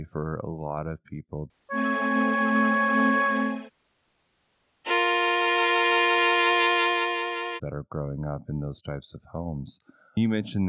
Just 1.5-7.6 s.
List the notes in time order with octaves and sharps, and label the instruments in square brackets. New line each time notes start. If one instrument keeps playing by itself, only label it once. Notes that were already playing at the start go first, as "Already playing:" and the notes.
[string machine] A3 C4 G#5 [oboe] C#5
[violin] F4 A#4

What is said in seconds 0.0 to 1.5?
for a lot of people